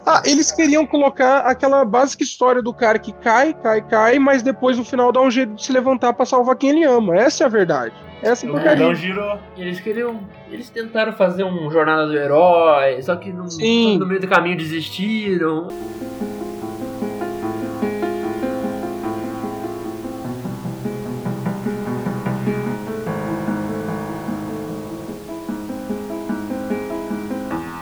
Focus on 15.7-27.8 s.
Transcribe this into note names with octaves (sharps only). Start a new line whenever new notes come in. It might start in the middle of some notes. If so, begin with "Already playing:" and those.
Already playing: G#3 F4
A2
C4
G#3
F4
A2
C4
G#3
F4
A2
C4
G#3
F4
A2
C4
G#3
F4
A2
C4
G#3
F4
A2
C4
B2
C2
C2
G#3
B2
C2
C2
G#3
B2
C2
C2
G#3
G#2
A3
G#1
E3
G#2
A3
G#1
E3
G#2
A3
G#1
E3
G#3
E4
G#2
C4
G#3
E4
G#2
C4
G#3
E4
G#2
C4
E2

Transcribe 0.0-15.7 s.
Ah, eles queriam colocar aquela básica história do cara que cai, cai, cai, mas depois no final dá um jeito de se levantar pra salvar quem ele ama. Essa é a verdade. Essa porcaria. mundão girou. Eles queriam. Eles tentaram fazer um Jornada do Herói, só que no, no meio do caminho desistiram.